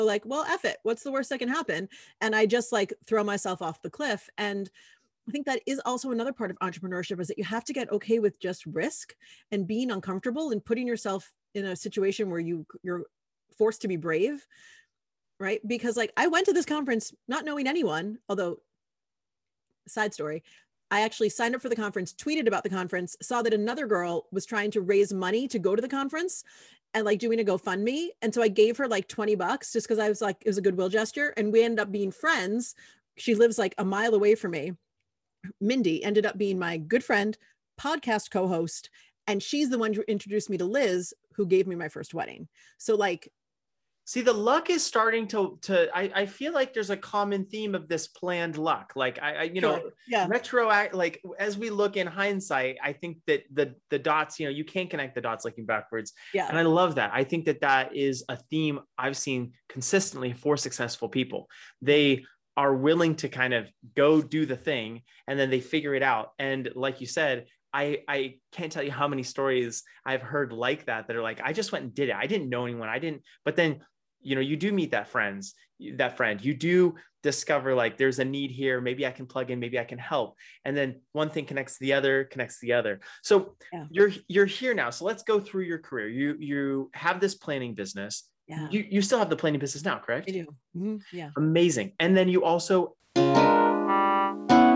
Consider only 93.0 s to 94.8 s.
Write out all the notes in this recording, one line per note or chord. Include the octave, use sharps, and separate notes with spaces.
C#3 F4
G#3 D4 A#4 B4
G3
B3 C#4 E4 F#5